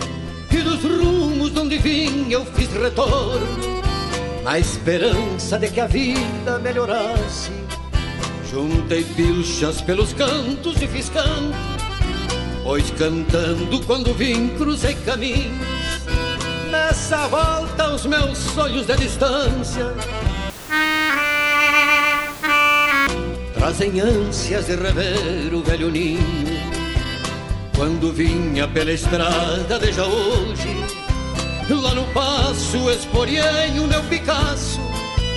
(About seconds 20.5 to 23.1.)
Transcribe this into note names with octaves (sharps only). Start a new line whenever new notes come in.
D#4
C#4
D4
D#4
D4
D4
C#4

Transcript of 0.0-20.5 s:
E dos rumos onde vim eu fiz retorno Na esperança de que a vida melhorasse. Juntei pilchas pelos cantos e fiz canto Pois cantando quando vim cruzei caminhos. Nessa volta os meus sonhos de distância